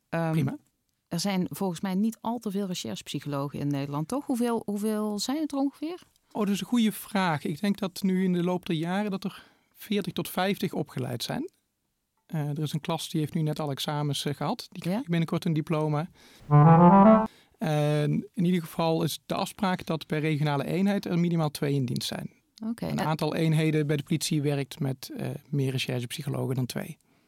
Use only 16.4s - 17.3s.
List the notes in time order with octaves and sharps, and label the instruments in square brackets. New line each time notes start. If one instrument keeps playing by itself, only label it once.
[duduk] D3
E3
F3
G3
A3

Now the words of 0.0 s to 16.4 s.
Um, Prima. Er zijn volgens mij niet al te veel recherchepsychologen in Nederland, toch? Hoeveel, hoeveel zijn het er ongeveer? Oh, dat is een goede vraag. Ik denk dat nu in de loop der jaren dat er 40 tot 50 opgeleid zijn. Uh, er is een klas die heeft nu net al examens gehad. Die krijgt ja? binnenkort een diploma.